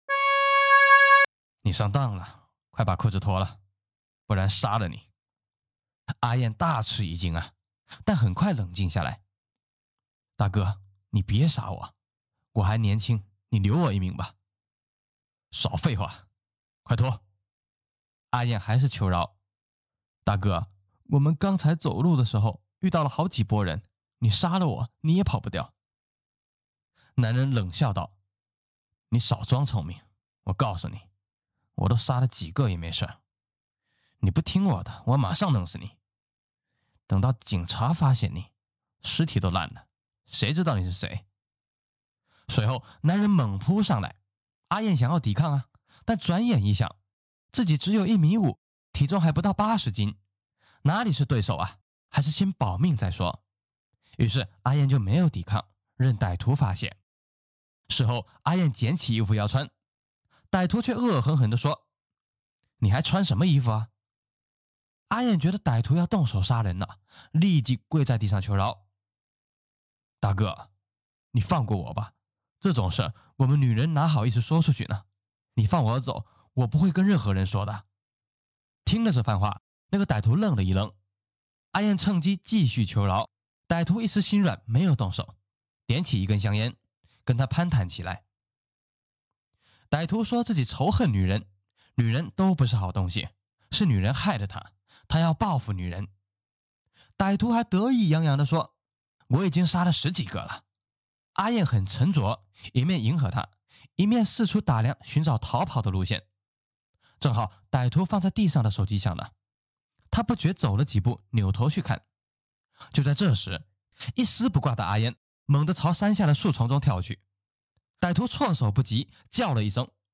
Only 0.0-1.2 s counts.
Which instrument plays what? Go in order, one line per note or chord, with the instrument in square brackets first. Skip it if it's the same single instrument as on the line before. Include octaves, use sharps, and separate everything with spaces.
[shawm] C#5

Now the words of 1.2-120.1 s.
你上当了，快把裤子脱了。”不然杀了你！阿燕大吃一惊啊，但很快冷静下来。大哥，你别杀我，我还年轻，你留我一命吧。少废话，快脱！阿燕还是求饶。大哥，我们刚才走路的时候遇到了好几拨人，你杀了我，你也跑不掉。男人冷笑道：“你少装聪明，我告诉你，我都杀了几个也没事。你不听我的，我马上弄死你。等到警察发现你，尸体都烂了，谁知道你是谁？随后，男人猛扑上来，阿燕想要抵抗啊，但转眼一想，自己只有一米五，体重还不到八十斤，哪里是对手啊？还是先保命再说。于是阿燕就没有抵抗，任歹徒发现。事后，阿燕捡起衣服要穿，歹徒却恶狠狠地说：“你还穿什么衣服啊？”阿燕觉得歹徒要动手杀人了，立即跪在地上求饶：“大哥，你放过我吧！这种事我们女人哪好意思说出去呢？你放我走，我不会跟任何人说的。”听了这番话，那个歹徒愣了一愣。阿燕趁机继续求饶，歹徒一时心软，没有动手，点起一根香烟，跟他攀谈起来。歹徒说自己仇恨女人，女人都不是好东西，是女人害了他。他要报复女人，歹徒还得意洋洋地说：“我已经杀了十几个了。”阿燕很沉着，一面迎合他，一面四处打量，寻找逃跑的路线。正好歹徒放在地上的手机响了，他不觉走了几步，扭头去看。就在这时，一丝不挂的阿燕猛地朝山下的树丛中跳去，歹徒措手不及，叫了一声